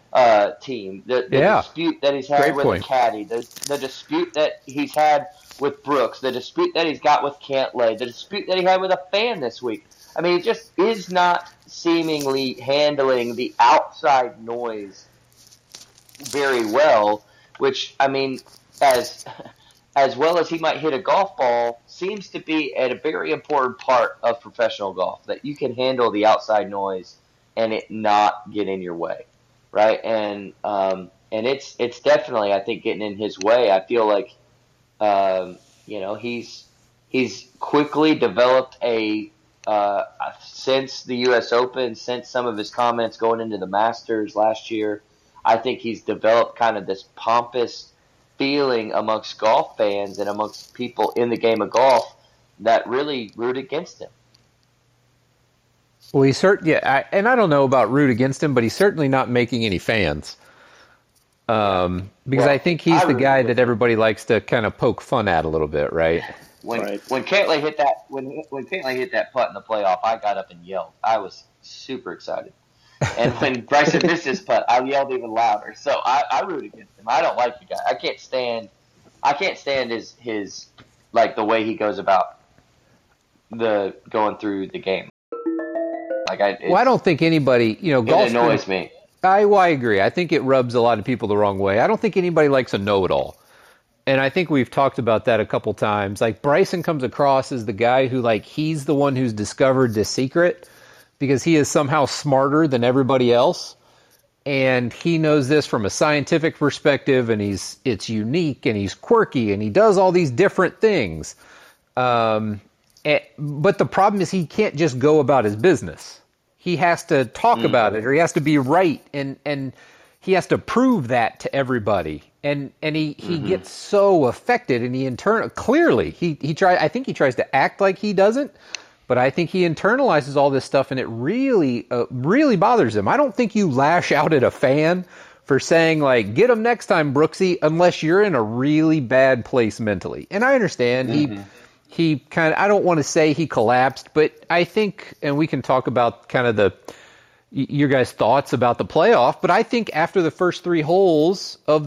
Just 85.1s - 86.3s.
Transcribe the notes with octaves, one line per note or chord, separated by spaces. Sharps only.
A#4
E4
D#5
E5
F5
C5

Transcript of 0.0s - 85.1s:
uh, team, the, the yeah. dispute that he's had Great with point. the caddy, the, the dispute that he's had with Brooks, the dispute that he's got with Cantlay, the dispute that he had with a fan this week. I mean, it just is not seemingly handling the outside noise very well, which I mean, as as well as he might hit a golf ball, seems to be at a very important part of professional golf that you can handle the outside noise and it not get in your way, right? And um, and it's it's definitely I think getting in his way. I feel like um, you know he's he's quickly developed a uh, since the U.S. Open, since some of his comments going into the Masters last year, I think he's developed kind of this pompous feeling amongst golf fans and amongst people in the game of golf that really root against him. Well, he's certainly, yeah, I, and I don't know about root against him, but he's certainly not making any fans. Um, because well, I think he's I the guy that everybody likes to kind of poke fun at a little bit, right? When right. when Cantlay hit that when when Cantlay hit that putt in the playoff, I got up and yelled. I was super excited. And when Bryson missed his putt, I yelled even louder. So I, I root against him. I don't like the guy. I can't stand I can't stand his his like the way he goes about the going through the game.